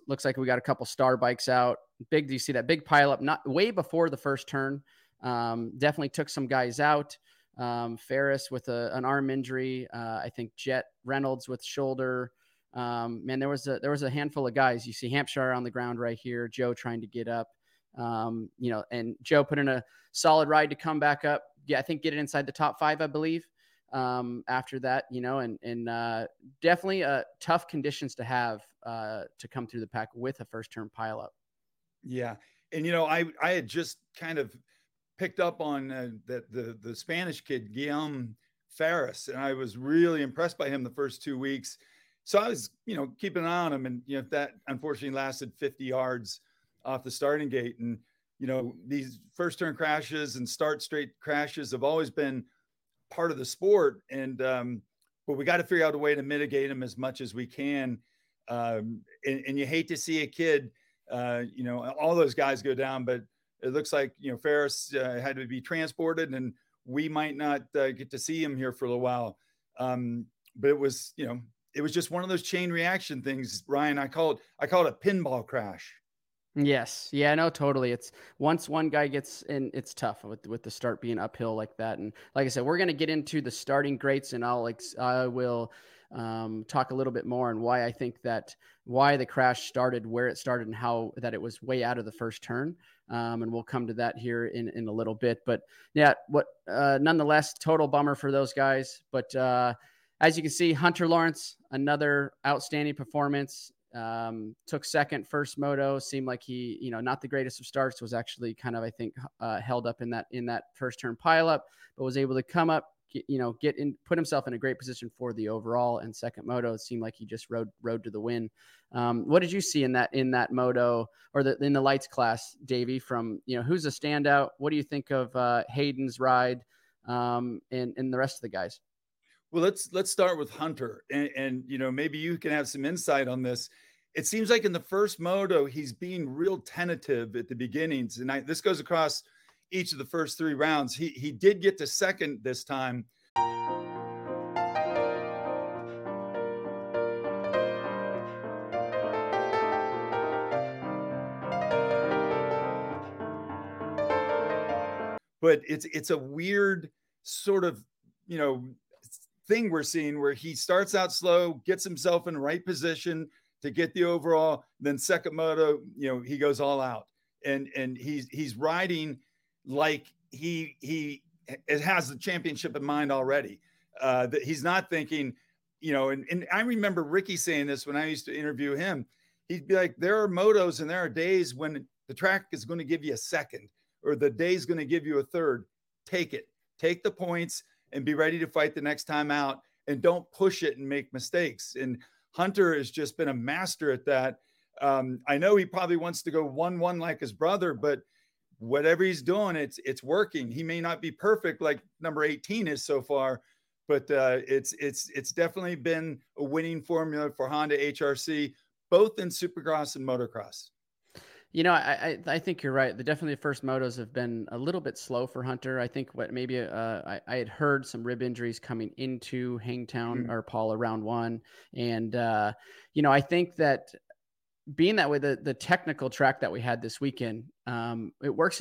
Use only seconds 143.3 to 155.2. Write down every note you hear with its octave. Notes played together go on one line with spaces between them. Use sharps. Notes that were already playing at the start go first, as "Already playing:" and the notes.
A#2 G5 A#5
F3 C4 D#4
A#2
F3 C4 D#4
A#2 F5 A5
D#5 G5
F3 C4 D#4
A#4 D5
A#2
F3 C4 D#4
A#2
G3 D4
A#2 A#4 D5
G3 D4
A#2 A#4 D5
G3 D4
D5
A#2 C5 D#5
G3 D4
A#2
A3 D#4
A#2 D5 F5
C5 D#5
A3 D#4
A4
A#2 G4
A4
A3 D#4
G4
A#2
G4 A#4
A3 D#4
G4 A#4
C3 D5 F5
D#3 G3 C4 D#4
C3
D#3 G3 C4 D#4
F5
D#5
C3 A#4 D5
A#4 D5
D#3 G3 C4 D#4
G4 A#4
C3 A4
A4
D#3 G3 C4 D#4
G2
D#3 A3
G2
D#3 A3
D5
G2 A4 C5
A#4 D5
D#3 A3
C5 D#5
G2 D5 F5
A3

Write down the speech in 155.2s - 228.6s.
but it's it's a weird sort of you know thing we're seeing where he starts out slow, gets himself in the right position to get the overall, then second moto, you know, he goes all out, and and he's he's riding like he he it has the championship in mind already. Uh, that he's not thinking, you know, and, and I remember Ricky saying this when I used to interview him. He'd be like, there are motos and there are days when the track is going to give you a second or the day's going to give you a third. Take it, take the points and be ready to fight the next time out and don't push it and make mistakes. And Hunter has just been a master at that. Um, I know he probably wants to go one one like his brother, but whatever he's doing, it's it's working. He may not be perfect like number 18 is so far, but uh, it's it's it's definitely been a winning formula for Honda HRC, both in Supercross and motocross. You know, I, I, I think you're right. The definitely the first motos have been a little bit slow for Hunter. I think what maybe uh, I, I had heard some rib injuries coming into Hangtown mm-hmm. or Pala round one, and uh, you know I think that being that way, the the technical track that we had this weekend, um, it works